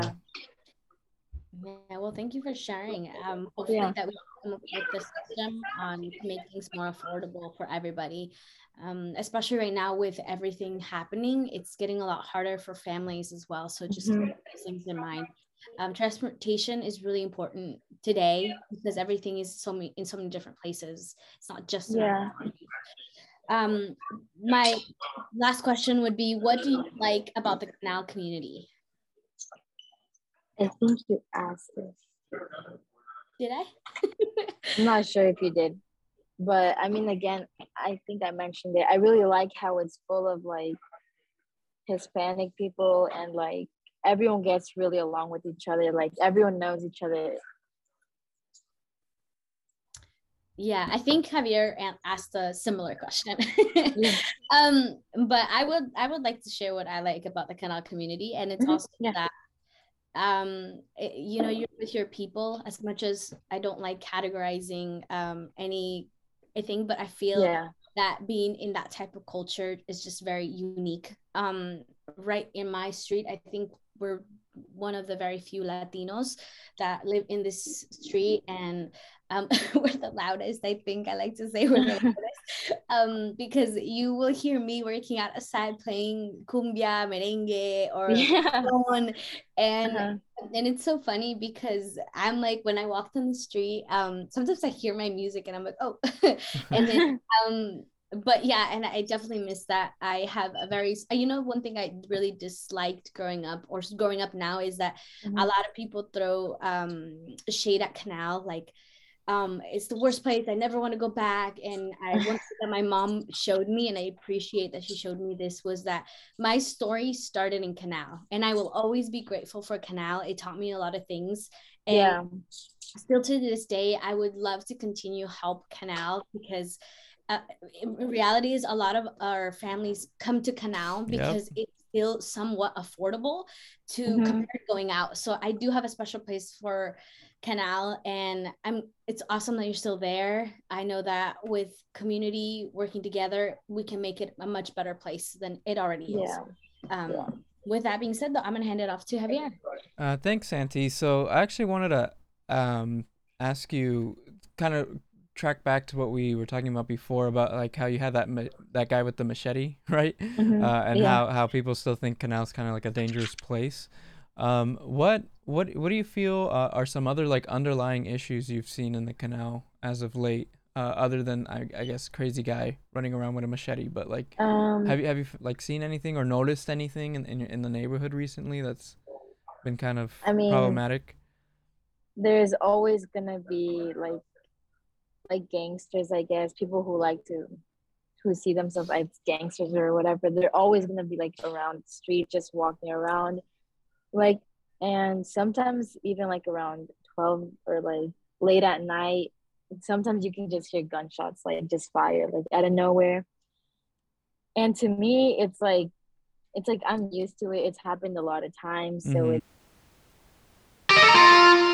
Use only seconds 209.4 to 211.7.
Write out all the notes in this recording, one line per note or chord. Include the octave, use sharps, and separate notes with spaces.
G4
D#5
A4
A#5
F4